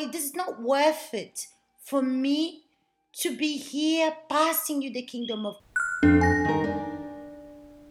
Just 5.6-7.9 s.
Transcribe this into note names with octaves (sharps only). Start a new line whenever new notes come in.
F6 F#6
F2 D4
G#5 A#6
D#3 A#4
D4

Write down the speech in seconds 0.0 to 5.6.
it is not worth it for me to be here passing you the kingdom of